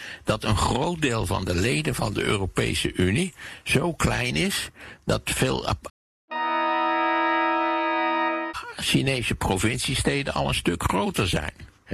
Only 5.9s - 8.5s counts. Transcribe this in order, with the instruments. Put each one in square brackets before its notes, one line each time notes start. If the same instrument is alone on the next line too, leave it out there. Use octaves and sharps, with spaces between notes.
[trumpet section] B3 E4 [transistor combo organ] D#5 A#5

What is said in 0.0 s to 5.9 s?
dat een groot deel van de leden van de Europese Unie zo klein is dat veel